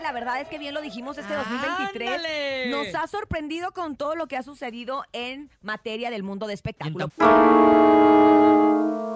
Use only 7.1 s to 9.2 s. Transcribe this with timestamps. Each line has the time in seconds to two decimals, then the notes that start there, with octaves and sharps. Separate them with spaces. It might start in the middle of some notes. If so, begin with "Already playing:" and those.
7.20 A3 A#3 D#4 E4 G#4